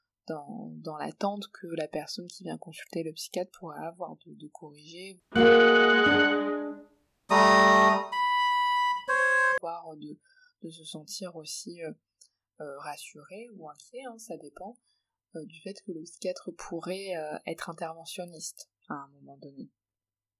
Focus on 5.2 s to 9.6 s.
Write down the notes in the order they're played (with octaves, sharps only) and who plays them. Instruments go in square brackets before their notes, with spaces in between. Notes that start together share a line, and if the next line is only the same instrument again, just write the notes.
[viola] G#3 [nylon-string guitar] A#3 F#4 [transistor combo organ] F#5
[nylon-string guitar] D4
[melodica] G3 A3 A#5 D#6
B5
C5 C#5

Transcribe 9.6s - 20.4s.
voire de, de se sentir aussi euh, euh, rassuré ou inquiet, hein, ça dépend du fait que le psychiatre pourrait être interventionniste à un moment donné.